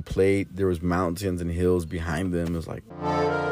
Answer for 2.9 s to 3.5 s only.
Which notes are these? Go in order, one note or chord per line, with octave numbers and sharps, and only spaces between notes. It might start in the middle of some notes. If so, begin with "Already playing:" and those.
Already playing: F2 D3 F3
A4
A#4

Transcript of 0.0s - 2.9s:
played. There was mountains and hills behind them. It was like,